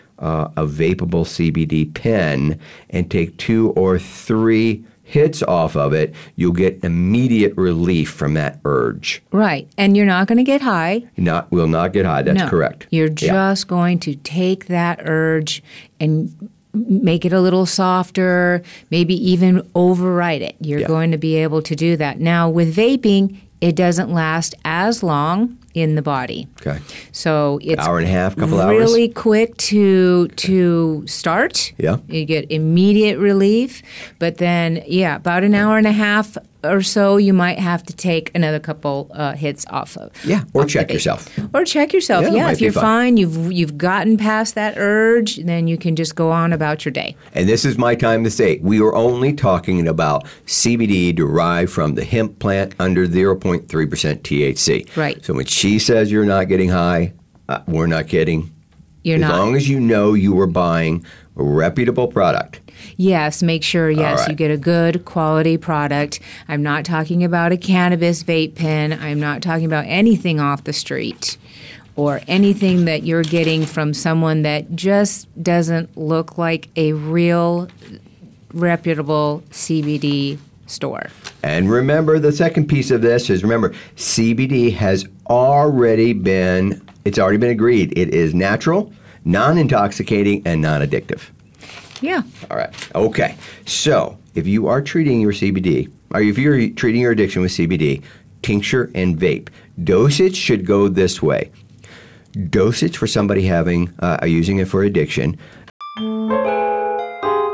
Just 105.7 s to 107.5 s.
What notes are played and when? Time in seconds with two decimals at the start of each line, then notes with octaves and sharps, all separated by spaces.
105.81 D6
105.97 A3 G7
106.28 A4 C5 C#5
106.45 A3 G#4 A4 B4 G#5
106.99 F5
107.23 G4 G#4 F5 C6 D#6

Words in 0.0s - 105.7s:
uh, a vapable CBD pen and take two or three hits off of it, you'll get immediate relief from that urge. Right. And you're not going to get high. Not will not get high. That's no. correct. You're Yeah. just going to take that urge and make it a little softer, maybe even override it. You're Yeah. going to be able to do that. Now, with vaping, it doesn't last as long in the body. okay. So it's Hour and a half, couple hours? really quick to to start. Yeah. you get immediate relief, but then yeah, about an hour and a half or so, you might have to take another couple uh, hits off of. Yeah, or check yourself. Or check yourself. Yeah, Yeah, if you're fine, you've you've gotten past that urge, then you can just go on about your day. And this is my time to say we are only talking about CBD derived from the hemp plant under 0.3% THC. Right. So when she says you're not getting high, uh, we're not kidding. You're as not. long as you know you were buying a reputable product. Yes, make sure, yes, right. you get a good quality product. I'm not talking about a cannabis vape pen. I'm not talking about anything off the street or anything that you're getting from someone that just doesn't look like a real reputable CBD store. And remember, the second piece of this is remember, CBD has already been, it's already been agreed. It is natural, non intoxicating, and non addictive. Yeah. All right. Okay. So if you are treating your CBD, or if you're treating your addiction with CBD, tincture and vape, dosage should go this way. Dosage for somebody having uh, using it for addiction,